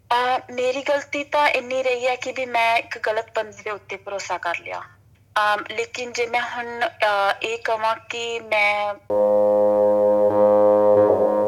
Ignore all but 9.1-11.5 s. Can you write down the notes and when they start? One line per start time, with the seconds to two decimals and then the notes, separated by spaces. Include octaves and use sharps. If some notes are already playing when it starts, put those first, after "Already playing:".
Already playing: G#2
10.29 G#2
10.96 G#2
11.08 F#2
11.19 G#2